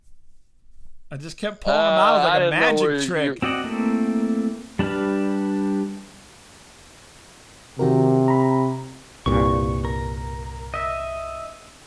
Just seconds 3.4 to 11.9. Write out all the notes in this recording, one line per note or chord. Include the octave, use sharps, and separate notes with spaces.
C4 F#4 D5 D#5 F#5
A3 A#3 C4 E4
G3 D4 G4 B4 F6
C3 D#3 F#4 A#4
A#5 B5
C2 G2 A#2 C#6
A#4
D#5 E5